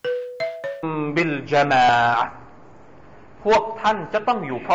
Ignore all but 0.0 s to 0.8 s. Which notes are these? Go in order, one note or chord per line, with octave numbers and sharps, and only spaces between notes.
B4
E5
C#5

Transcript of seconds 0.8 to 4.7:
บิลจามาพวกท่านจะต้องอยู่